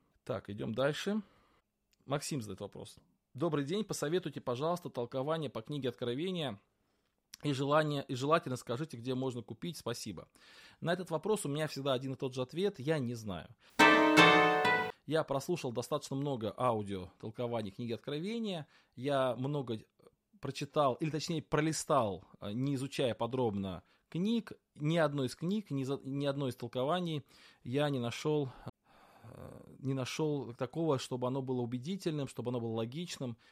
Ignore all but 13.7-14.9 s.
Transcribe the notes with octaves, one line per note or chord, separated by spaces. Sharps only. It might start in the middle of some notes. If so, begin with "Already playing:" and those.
D#4 A4 C5 D5 E5
F#4 A4 C5 D5 D#5
B4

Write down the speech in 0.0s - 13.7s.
Так, идем дальше. Максим задает вопрос. Добрый день, посоветуйте, пожалуйста, толкование по книге Откровения И, желание, и желательно скажите, где можно купить, спасибо. На этот вопрос у меня всегда один и тот же ответ, я не знаю.